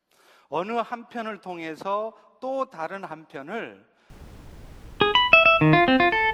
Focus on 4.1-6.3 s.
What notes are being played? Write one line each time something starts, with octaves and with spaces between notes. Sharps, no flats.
G#4
B5
E5
E5
D#3
F4
C4
F4
A4